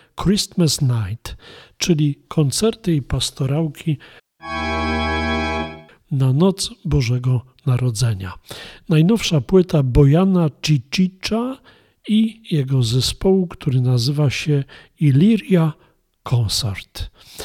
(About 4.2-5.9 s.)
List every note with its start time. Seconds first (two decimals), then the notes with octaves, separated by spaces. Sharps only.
4.42 D#2 E4 G5 G#5 C#6 G#6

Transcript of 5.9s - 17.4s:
na noc Bożego Narodzenia. Najnowsza płyta Bojana Cicicza i jego zespołu, który nazywa się Iliria Concert.